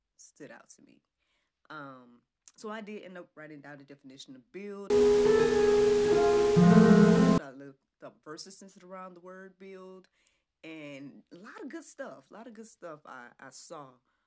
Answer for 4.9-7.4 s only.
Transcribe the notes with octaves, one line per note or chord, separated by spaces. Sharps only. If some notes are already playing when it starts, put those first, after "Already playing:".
Already playing: B3 G#4
A4
G#4
G#4
F4
F3
G#3
A3
G#3
A3
C4